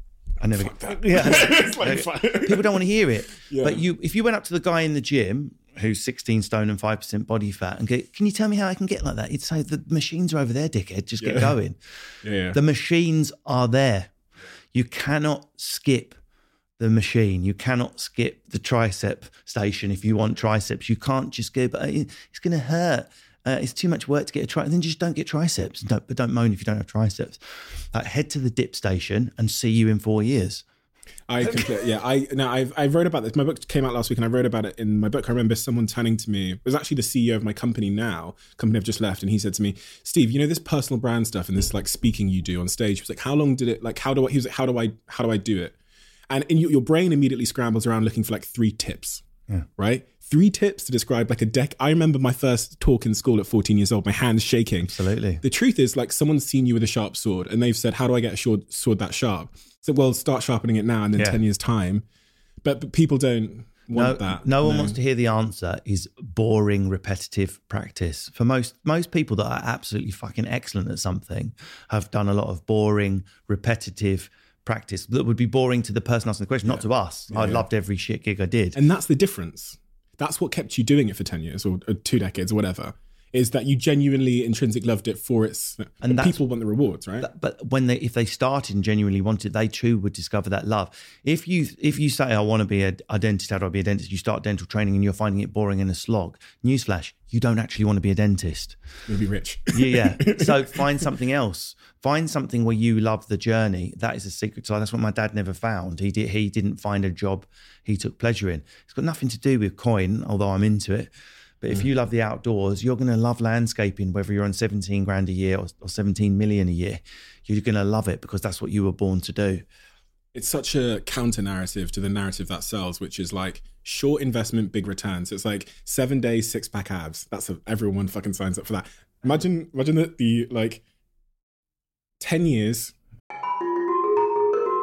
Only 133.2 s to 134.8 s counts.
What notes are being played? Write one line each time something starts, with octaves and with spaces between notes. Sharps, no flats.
G#5
B5
F4
F4
F#4
G#4
A#5
G#4
A#4
F#4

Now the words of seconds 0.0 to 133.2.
I never Fuck that. Yeah, like, people don't want to hear it. Yeah. But you, if you went up to the guy in the gym who's 16 stone and five percent body fat, and go, "Can you tell me how I can get like that?" You'd say, "The machines are over there, dickhead. Just get going." Yeah, yeah. The machines are there. You cannot skip the machine. You cannot skip the tricep station if you want triceps. You can't just go, but uh, it's going to hurt. Uh, it's too much work to get a tricep. Then just don't get triceps. Don't, but don't moan if you don't have triceps. Like, head to the dip station and see you in four years. I completely, yeah. I no, I've I wrote about this. My book came out last week, and I wrote about it in my book. I remember someone turning to me. It was actually the CEO of my company now, company I've just left, and he said to me, "Steve, you know this personal brand stuff and this like speaking you do on stage." He was like, "How long did it? Like, how do I?" He was like, "How do I? How do I do it?" And in your, your brain immediately scrambles around looking for like three tips, yeah. right? Three tips to describe like a deck. I remember my first talk in school at 14 years old, my hands shaking. Absolutely. The truth is, like, someone's seen you with a sharp sword and they've said, How do I get a sword, sword that sharp? So, well, start sharpening it now and then Yeah. 10 years' time. But, but people don't No, want that. no one wants to hear the answer is boring, repetitive practice. For most most people that are absolutely fucking excellent at something have done a lot of boring, repetitive practice that would be boring to the person asking the question, not to us. I loved every shit gig I did. And that's the difference. That's what kept you doing it for 10 years or, or two decades or whatever, is that you genuinely intrinsic loved it for its. And people want the rewards, right? but when they if they started and genuinely wanted it, they too would discover that love. If you if you say I want to be a, a dentist, how do I be a dentist? You start dental training and you're finding it boring and a slog. Newsflash: you don't actually want to be a dentist. You'll be rich. Yeah, yeah. So find something else. Find something where you love the journey. That is a secret to life. That's what my dad never found. He did. He didn't find a job he took pleasure in. It's got nothing to do with coin, although I'm into it. But if mm. you love the outdoors, you're going to love landscaping, whether you're on 17 grand a year or, or 17 million a year. You're going to love it because that's what you were born to do. it's such a counter narrative to the narrative that sells, which is like short investment, big returns. It's like seven days, six pack abs. That's a, everyone fucking signs up for that. Imagine, imagine that the like ten years,